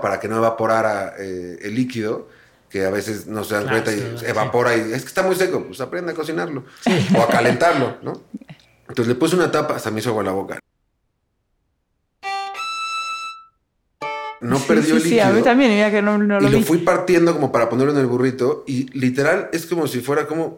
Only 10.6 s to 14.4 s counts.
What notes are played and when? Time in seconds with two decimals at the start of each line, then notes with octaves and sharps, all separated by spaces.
12.23 G4
12.55 E6
14.02 A4 D5